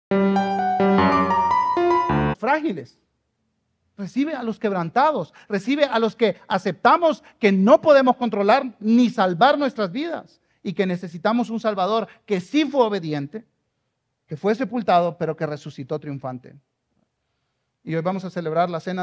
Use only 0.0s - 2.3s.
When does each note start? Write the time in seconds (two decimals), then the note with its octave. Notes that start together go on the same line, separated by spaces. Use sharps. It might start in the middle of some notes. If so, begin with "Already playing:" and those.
0.11 G3
0.36 G5
0.59 F#5
0.80 G3
0.98 F#2
1.12 D6
1.30 A#5
1.51 B5
1.77 F4
1.90 B5
2.09 D2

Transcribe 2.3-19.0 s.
frágiles. Recibe a los quebrantados. Recibe a los que aceptamos que no podemos controlar ni salvar nuestras vidas y que necesitamos un Salvador que sí fue obediente, que fue sepultado, pero que resucitó triunfante. Y hoy vamos a celebrar la cena